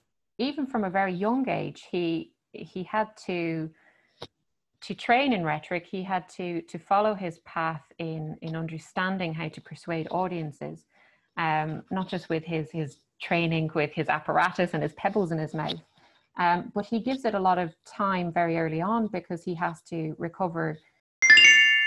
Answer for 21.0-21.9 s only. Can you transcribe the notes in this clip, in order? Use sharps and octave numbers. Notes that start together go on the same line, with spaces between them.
C7
A6
F7
C#7